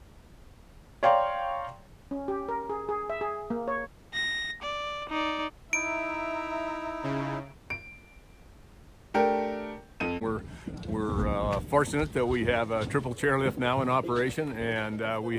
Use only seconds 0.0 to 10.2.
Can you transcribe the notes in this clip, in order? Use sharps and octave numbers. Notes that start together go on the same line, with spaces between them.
C#5 D5 F5 G5 A#5 C6
C#4
G4
A#4
G#4
G#4
E5
G#4
A#3
C#5
A#6
D5
D#4 D5
D#4 E4 E5 A#5 D7
C#3
D7
A3 D4 G4 A#4 G5
F2 D#7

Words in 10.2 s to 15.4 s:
we're we're uh, fortunate that we have a triple chairlift now in operation, and uh, we